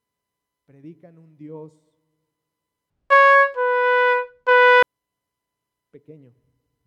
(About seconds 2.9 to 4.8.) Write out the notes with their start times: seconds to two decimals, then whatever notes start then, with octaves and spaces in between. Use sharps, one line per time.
3.11 C#5
3.57 B4
4.48 B4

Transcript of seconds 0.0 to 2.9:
Predican un Dios